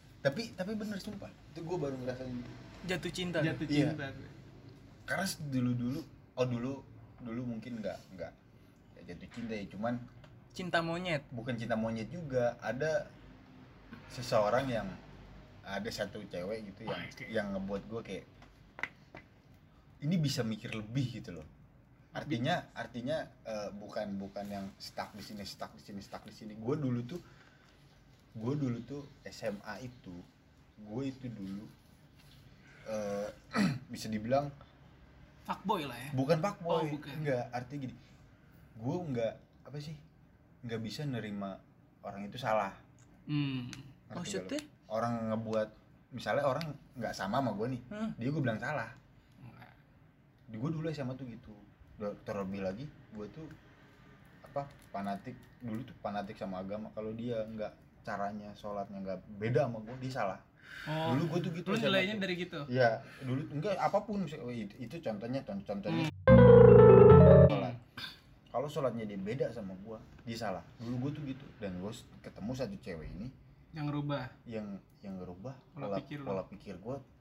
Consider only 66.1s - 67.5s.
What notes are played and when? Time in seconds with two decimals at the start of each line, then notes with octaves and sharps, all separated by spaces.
66.28 C#2 B2 F#3 A#3 C5
66.38 B4
66.48 A#4
66.58 A4
66.69 G#4
66.79 A4
66.89 G4
66.99 G#4
67.10 F2 C#3 F3 A4
67.20 D#5
67.26 C#5
67.31 D5